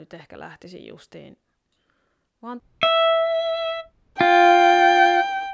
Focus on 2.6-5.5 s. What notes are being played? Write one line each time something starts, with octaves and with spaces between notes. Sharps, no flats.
E5
F4 G5